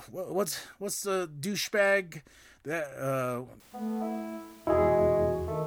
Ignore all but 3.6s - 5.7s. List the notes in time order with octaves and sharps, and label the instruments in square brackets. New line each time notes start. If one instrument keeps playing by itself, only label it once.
[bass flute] A3 [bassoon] B3
[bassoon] E4
[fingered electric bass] F1 E2 [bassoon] G#3 [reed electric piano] E4 G#4 [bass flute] F#4
[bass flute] D#3 [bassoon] A3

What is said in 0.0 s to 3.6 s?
what's what's the douchebag that uh,